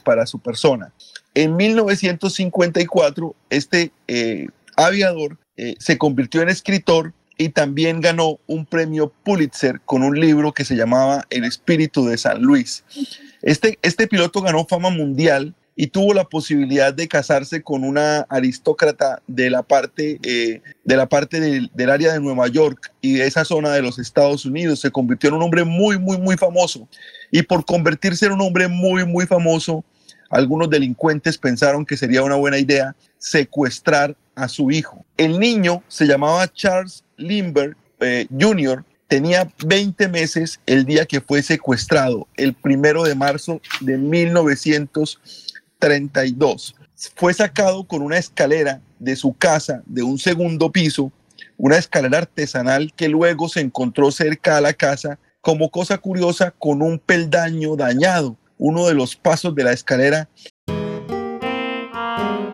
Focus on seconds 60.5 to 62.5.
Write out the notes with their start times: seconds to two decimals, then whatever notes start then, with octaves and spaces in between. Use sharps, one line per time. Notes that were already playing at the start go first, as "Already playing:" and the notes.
60.68 C3 E3 G#3
61.09 A#3 G4
61.42 A#3 C4 E4
61.94 A#3 B4
62.17 G3 G#3 B3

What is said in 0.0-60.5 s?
para su persona. En 1954, este eh, aviador eh, se convirtió en escritor y también ganó un premio Pulitzer con un libro que se llamaba El espíritu de San Luis. Este, este piloto ganó fama mundial y tuvo la posibilidad de casarse con una aristócrata de la parte, eh, de la parte del, área de Nueva York y de esa zona de los Estados Unidos. Se convirtió en un hombre muy, muy, muy famoso. Y por convertirse en un hombre muy, muy famoso, algunos delincuentes pensaron que sería una buena idea secuestrar a su hijo. El niño se llamaba Charles Lindbergh eh, Jr., tenía 20 meses el día que fue secuestrado, el primero de marzo de 1900. 32. Fue sacado con una escalera de su casa de un segundo piso, una escalera artesanal que luego se encontró cerca a la casa, como cosa curiosa, con un peldaño dañado. Uno de los pasos de la escalera